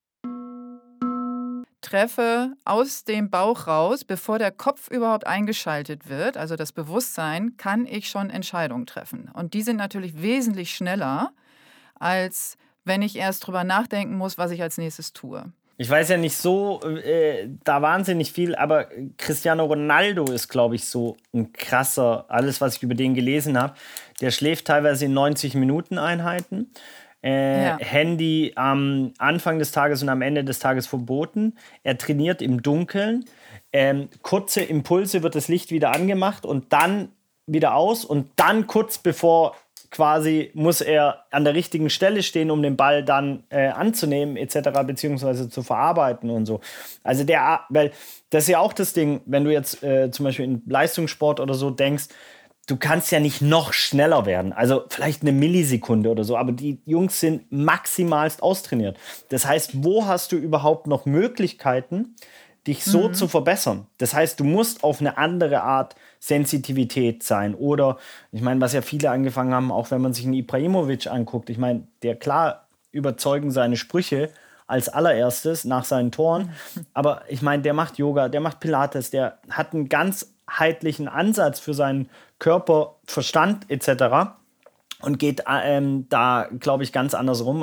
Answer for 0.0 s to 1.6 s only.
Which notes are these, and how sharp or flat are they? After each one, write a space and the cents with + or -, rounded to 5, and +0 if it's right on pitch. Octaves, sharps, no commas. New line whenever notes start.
B3 -15
B3 -5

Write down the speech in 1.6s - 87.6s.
treffe aus dem Bauch raus, bevor der Kopf überhaupt eingeschaltet wird, also das Bewusstsein, kann ich schon Entscheidungen treffen. Und die sind natürlich wesentlich schneller als wenn ich erst drüber nachdenken muss, was ich als nächstes tue. Ich weiß ja nicht so äh, da wahnsinnig viel, aber Cristiano Ronaldo ist, glaube ich, so ein krasser, alles, was ich über den gelesen habe. Der schläft teilweise in 90 Minuten Einheiten. Äh, ja. Handy am Anfang des Tages und am Ende des Tages verboten. Er trainiert im Dunkeln. Ähm, kurze Impulse wird das Licht wieder angemacht und dann wieder aus und dann kurz bevor quasi muss er an der richtigen Stelle stehen, um den Ball dann äh, anzunehmen etc. beziehungsweise zu verarbeiten und so. Also der, weil das ist ja auch das Ding, wenn du jetzt äh, zum Beispiel in Leistungssport oder so denkst, du kannst ja nicht noch schneller werden. Also vielleicht eine Millisekunde oder so, aber die Jungs sind maximalst austrainiert. Das heißt, wo hast du überhaupt noch Möglichkeiten, dich so mhm. zu verbessern. Das heißt, du musst auf eine andere Art Sensitivität sein. Oder, ich meine, was ja viele angefangen haben, auch wenn man sich einen Ibrahimovic anguckt, ich meine, der klar überzeugen seine Sprüche als allererstes nach seinen Toren. Aber ich meine, der macht Yoga, der macht Pilates, der hat einen ganzheitlichen Ansatz für seinen Körper, Verstand etc. Und geht ähm, da, glaube ich, ganz anders rum.